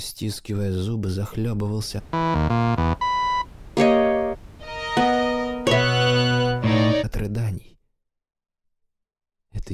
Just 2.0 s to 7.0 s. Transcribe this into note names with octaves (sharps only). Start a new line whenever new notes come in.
E3
D#2
A#2
E2
B5
A#3 G4 C#5 D#5
A#4 D#5
B3
B2 B3 C#5 E5 F#6
A2 D#4 C#5 D5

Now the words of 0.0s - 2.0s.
стискивая зубы, захлебывался